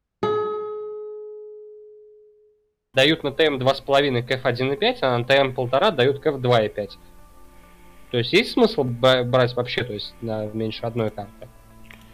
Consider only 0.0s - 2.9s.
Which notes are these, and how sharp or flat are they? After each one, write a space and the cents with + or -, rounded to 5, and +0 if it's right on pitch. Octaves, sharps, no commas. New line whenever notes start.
G#4 +35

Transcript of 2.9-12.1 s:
дают на ТМ 2,5 КФ 1,5, а на ТМ 1,5 дают КФ 2,5. То есть есть смысл брать вообще, то есть на меньше одной карты?